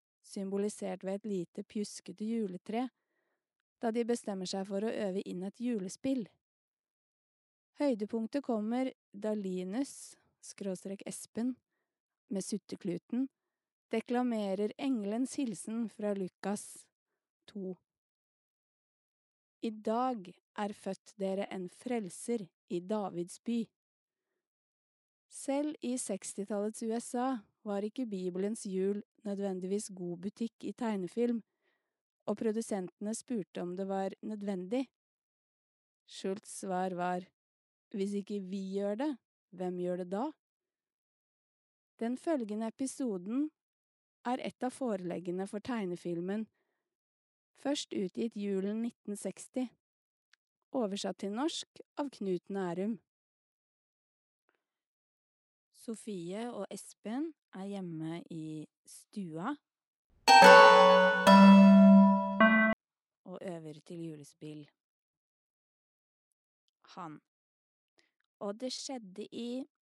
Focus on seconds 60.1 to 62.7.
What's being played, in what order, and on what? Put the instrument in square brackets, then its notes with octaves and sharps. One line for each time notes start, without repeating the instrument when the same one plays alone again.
[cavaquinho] A#4 G5 [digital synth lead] A5
[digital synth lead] F#3 [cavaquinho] A4 B4 C#5
[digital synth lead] G3 [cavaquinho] E5
[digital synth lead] A3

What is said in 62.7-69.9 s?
og øver til julespill. Han. Og det skjedde i